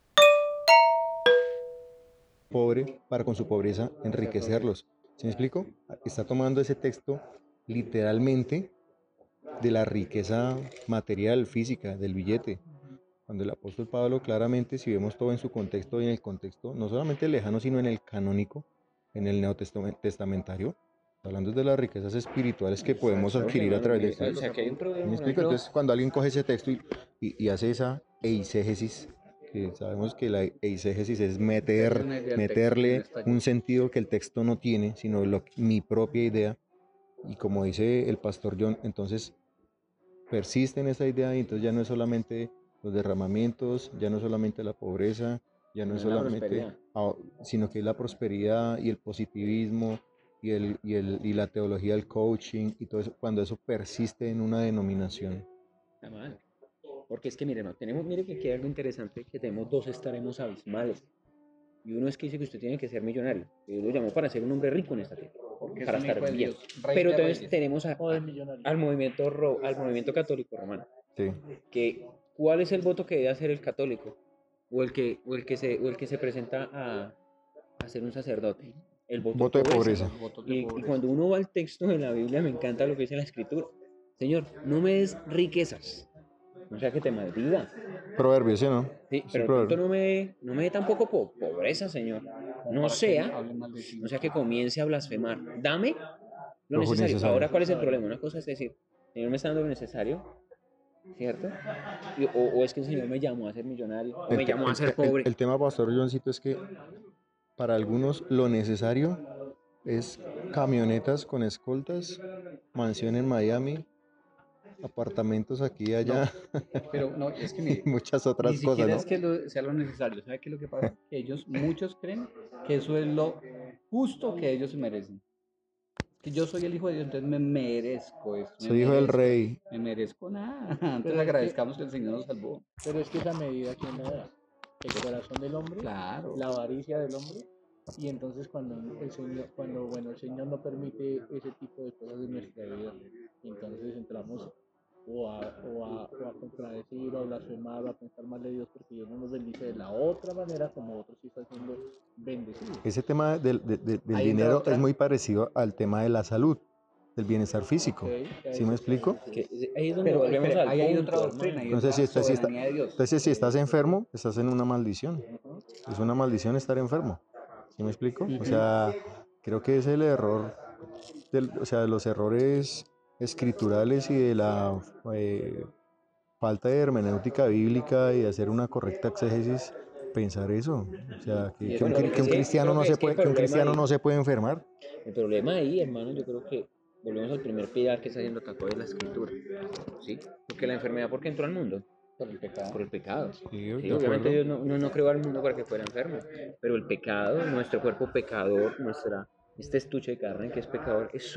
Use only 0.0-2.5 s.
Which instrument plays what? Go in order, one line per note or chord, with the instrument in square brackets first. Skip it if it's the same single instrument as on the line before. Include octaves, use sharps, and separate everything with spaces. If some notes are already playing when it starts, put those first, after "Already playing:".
[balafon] D5 [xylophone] D6 D#7
[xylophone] E5 A#5 C#7
[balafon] B4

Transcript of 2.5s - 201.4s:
pobre para con su pobreza enriquecerlos. ¿Sí me explico? Está tomando ese texto literalmente de la riqueza material, física, del billete. Cuando el apóstol Pablo claramente, si vemos todo en su contexto y en el contexto, no solamente lejano, sino en el canónico, en el neotestamentario, hablando de las riquezas espirituales que podemos adquirir a través de O sea, Cristo. que hay un problema. ¿Me explico? Entonces, cuando alguien coge ese texto y, y- y hace esa eisegesis, que sabemos que la eisegesis es meter, meterle un sentido que el texto no tiene, sino lo- mi propia idea. Y como dice el pastor John, entonces persiste en esa idea y entonces ya no es solamente los derramamientos, ya no es solamente la pobreza, ya no No es es la solamente, sino que es la prosperidad y el positivismo y, el, y, el, y la teología del coaching y todo eso, cuando eso persiste en una denominación. Está mal. Porque es que, mire, no, tenemos, mire que aquí hay algo interesante, que tenemos dos estaremos abismales. Y uno es que dice que usted tiene que ser millonario. Y lo llamó para ser un hombre rico en esta tierra. Porque para estar bien. Pero entonces tenemos a- al, movimiento ro- al movimiento católico romano. Sí. Que, ¿Cuál es el voto que debe hacer el católico? O el que, o el que, se, o el que se presenta a, a ser un sacerdote. El voto, Voto de pobreza. De Y, y pobreza. cuando uno va al texto de la Biblia, me encanta lo que dice la escritura. Señor, no me des riquezas. O sea, que te maldiga. Proverbios, ¿sí o no? Sí, pero proverbio. pronto no me dé, no me dé tampoco po- pobreza, Señor. No sea, no sea que comience a blasfemar. Dame lo Lo necesario. necesario. Ahora, ¿cuál es el problema? Una cosa es decir, Señor me está dando lo necesario, ¿cierto? Y- o, o es que el Señor me llamó a ser millonario, o me El- llamó a el- ser el- pobre. El, tema, Pastor Johncito, es que para algunos lo necesario es camionetas con escoltas, mansión en Miami, apartamentos aquí y allá Pero no, es que mire, muchas ni otras siquiera cosas, ¿no? es que lo- sea lo necesario. ¿Sabe qué es lo que pasa? Que ellos, muchos creen que eso es lo justo que ellos se merecen. Que yo soy el hijo de Dios, entonces me merezco esto. me Soy hijo del rey. Me merezco nada. Pero es Entonces que- agradezcamos que el Señor nos salvó. Pero es que esa medida, ¿quién la da? El corazón del hombre, Claro. la avaricia del hombre. Y entonces cuando el Señor, cuando bueno, el Señor no permite ese tipo de cosas en nuestra vida, entonces entramos o a, o a, o a contradecir o a blasfemar o a pensar mal de Dios porque Dios no nos bendice de la otra manera como otros sí están siendo bendecidos. Ese tema del, de- de- del dinero es muy parecido al tema de la salud, del bienestar físico. Ok, ¿Sí me explico? Que ahí es donde Pero, volvemos pero al ahí hay otra doctrina. hay Entonces, otra si está- si está- soberanía de Dios. Entonces, si estás enfermo, estás en una maldición. Es una maldición estar enfermo. ¿Sí me explico? O sea, creo que es el error, del- o sea, los errores escriturales y de la eh, falta de hermenéutica bíblica y de hacer una correcta exégesis, pensar eso. O sea, que, un, que cristiano no que se puede, que un cristiano ahí- no se puede enfermar. El problema ahí, hermano, yo creo que volvemos al primer pilar que está haciendo Caco de la escritura. ¿Sí? Porque la enfermedad, ¿por qué entró al mundo? Por el pecado. Por el pecado. Sí, obviamente. Dios no, no, no creó al mundo para que fuera enfermo, pero el pecado, nuestro cuerpo pecador, nuestra, este estuche de carne que es pecador, es